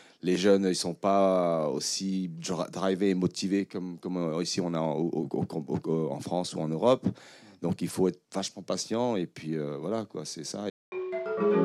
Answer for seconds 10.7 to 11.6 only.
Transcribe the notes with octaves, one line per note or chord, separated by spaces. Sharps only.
F#4
E5
A4
F#3 G#3 E4 G#4 C#5
F3 C#4 F#4 A#4 C#5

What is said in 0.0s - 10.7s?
Les jeunes ils sont pas aussi drivés et motivés comme comme ici on a au- en France ou en Europe. Donc il faut être vachement patient et puis voilà quoi c'est ça.